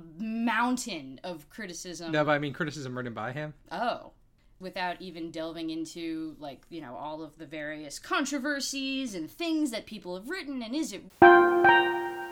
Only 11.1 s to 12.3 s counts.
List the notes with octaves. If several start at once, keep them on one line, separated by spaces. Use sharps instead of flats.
F4 G5
G5 A#5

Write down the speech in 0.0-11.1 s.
mountain of criticism. No, but I mean criticism written by him. Oh. Without even delving into, like, you know, all of the various controversies and things that people have written, and is it